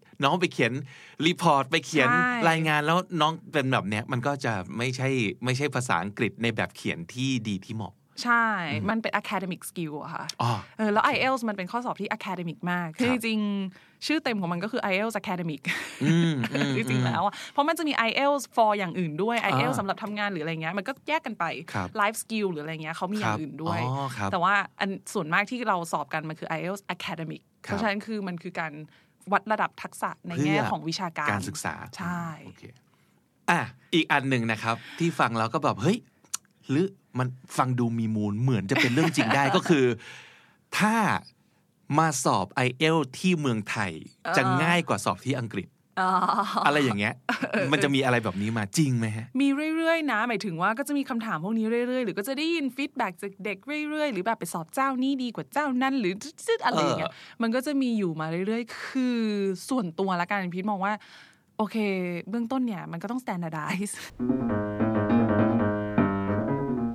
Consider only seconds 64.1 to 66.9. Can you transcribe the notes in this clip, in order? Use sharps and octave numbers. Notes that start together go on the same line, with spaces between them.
B2
C3
A#2
G#2
A2
G#2
A#2
A2
G#2
A2
A#2
G#2
G2
G#2
A2
C#3
C#3
B2
A#2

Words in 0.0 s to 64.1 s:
น้องไปเขียน report ไปเขียนใช่รายงานแล้วน้องเป็นแบบเนี้ยมันก็จะไม่ใช่ ไม่ใช่ภาษาอังกฤษในแบบเขียนที่ดีที่เหมาะ ใช่ มันเป็น academic skill อะค่ะอ๋อเออแล้ว IELTS มันเป็นข้อสอบที่ academic มาก คือจริงครับๆชื่อเต็มของมันก็คือ IELTS academic อืมอืมจริงๆแล้วอะเพราะมันจะมี IELTS for อย่างอื่นด้วย IELTS อ่าสำหรับทำงานหรืออะไรเงี้ย มันก็แยกกันไป ครับ life skill หรืออะไรเงี้ยเขามีอย่างอื่นด้วยอ๋อครับแต่ว่าอันส่วนมากที่เราสอบกันมันคือ IELTS academic ครับเพราะฉะนั้นคือมันคือการ วัดระดับทักษะในแง่ของวิชาการ การศึกษา ใช่โอเคอะอีกอันหนึ่งนะครับ ที่ฟังแล้วก็แบบเฮ้ยหรือมันฟังดูมีมูลเหมือนจะเป็นเรื่องจริงได้ก็คือถ้า มาสอบ i อเอลที่เมืองไทย จะง่ายกว่าสอบที่อังกฤษอะไรอย่างเงี้ยมันจะมีอะไรแบบนี้มาจริงไหมฮะ มีเรื่อยๆนะ หมายถึงว่าก็จะมีคำถามพวกนี้เรื่อยๆ หรือก็จะได้ยินฟีดแบ็กจากเด็กเรื่อยๆ หรือแบบไปสอบเจ้านี้ดีกว่าเจ้านั้น หรืออะไรอย่างเงี้ย มันก็จะมีอยู่มาเรื่อยๆ คือส่วนตัวละกันพีทมองว่าโอเค เบื้องต้นเนี่ยมันก็ต้อง standardize